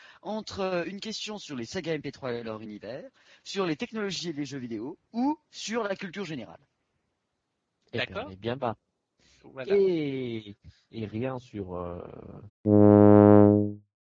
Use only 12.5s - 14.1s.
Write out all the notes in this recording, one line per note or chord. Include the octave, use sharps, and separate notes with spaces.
G#2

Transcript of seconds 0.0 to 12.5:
entre euh, une question sur les sagas MP3 et leur univers, sur les technologies et les jeux vidéo, ou sur la culture générale. Eh ben, D'accord. on est bien bas. Voilà. Et, et rien sur euh,